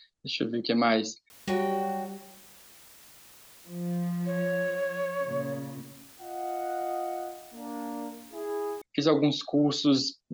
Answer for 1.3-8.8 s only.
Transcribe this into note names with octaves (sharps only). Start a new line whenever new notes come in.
F#3 G3 F#4 G5
F3
C#5
A#2 C#3
F4 D#5 F5 F#5
A#3 D4
E4 G#4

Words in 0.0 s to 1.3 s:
deixa eu ver o que mais.